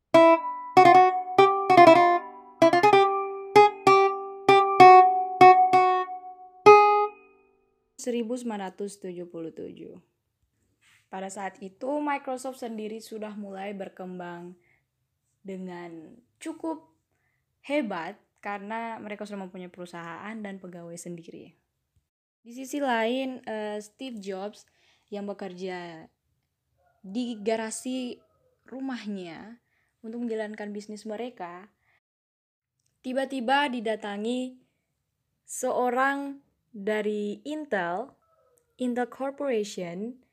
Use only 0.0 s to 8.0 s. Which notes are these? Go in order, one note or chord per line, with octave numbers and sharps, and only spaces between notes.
E4
F#4
F4
F#4
G4
F#4
F4
E4
F4
E4
F4
G#4
G4
G#4
G4
G4
F#4
F#4
F#4
G#4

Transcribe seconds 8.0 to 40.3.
1977. Pada saat itu Microsoft sendiri sudah mulai berkembang dengan cukup hebat karena mereka sudah mempunyai perusahaan dan pegawai sendiri. Di sisi lain, uh, Steve Jobs yang bekerja di garasi rumahnya untuk menjalankan bisnis mereka, tiba-tiba didatangi seorang dari Intel, Intel Corporation